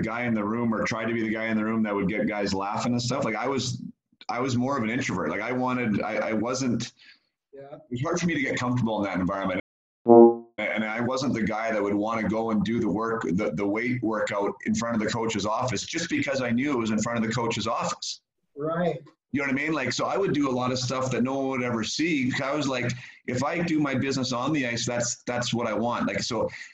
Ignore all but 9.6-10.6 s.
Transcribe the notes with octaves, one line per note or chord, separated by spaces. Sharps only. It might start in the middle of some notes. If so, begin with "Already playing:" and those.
A#2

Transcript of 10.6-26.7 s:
And I wasn't the guy that would want to go and do the work, the, the weight workout in front of the coach's office just because I knew it was in front of the coach's office. Right. You know what I mean? Like, so I would do a lot of stuff that no one would ever see. I was like, if I do my business on the ice, that's, that's what I want. Like, so